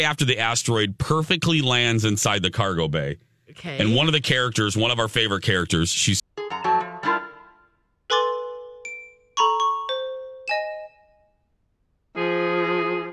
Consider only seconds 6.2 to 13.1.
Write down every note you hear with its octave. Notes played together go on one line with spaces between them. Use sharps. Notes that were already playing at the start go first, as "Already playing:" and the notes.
G#4
F#2 F#5 A#5
F2 F#3 A3 F#4 A5
F3
G3 A3 D4 E4 F4 A#4
A4 B4 G#5 C6 D6 A6
D7
A4 A#5 B5 C#6
C#6
C5
D#5 G#5 E7
F3 G#4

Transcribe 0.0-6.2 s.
after the asteroid perfectly lands inside the cargo bay. Okay. And one of the characters, one of our favorite characters, she's